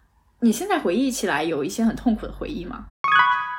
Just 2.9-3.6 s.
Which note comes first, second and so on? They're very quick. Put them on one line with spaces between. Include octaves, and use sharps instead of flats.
C#6 D#6 G#6 F#6 B5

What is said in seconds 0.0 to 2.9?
你现在回忆起来有一些很痛苦的回忆吗？